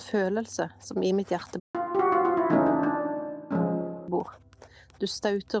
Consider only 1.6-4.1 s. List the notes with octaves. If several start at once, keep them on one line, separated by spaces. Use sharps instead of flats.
F4
G4
F#4
F4
F4
E4
E3 A3 C#4 D#4
D4
D4
F3 G#3 C#4